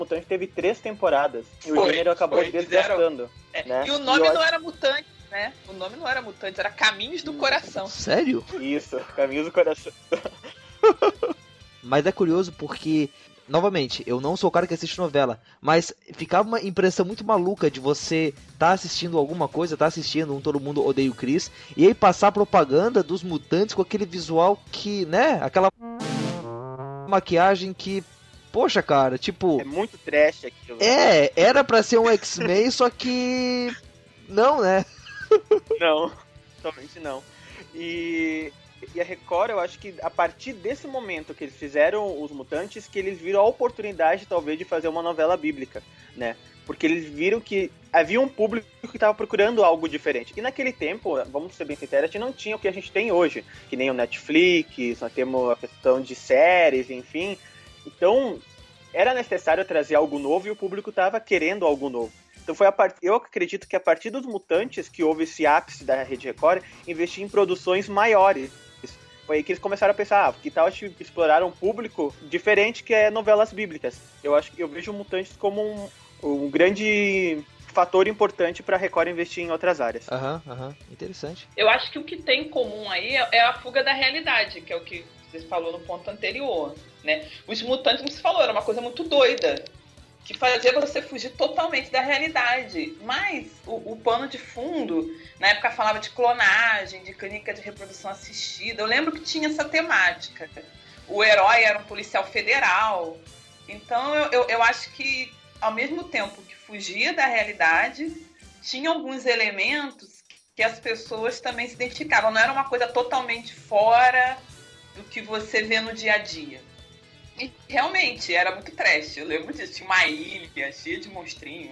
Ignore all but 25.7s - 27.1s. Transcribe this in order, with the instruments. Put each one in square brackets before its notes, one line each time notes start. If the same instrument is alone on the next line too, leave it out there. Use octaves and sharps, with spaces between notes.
[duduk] A#3
[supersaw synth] C3 D#3 A3 [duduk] C4
[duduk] F3
A#2
C3
C3
C#3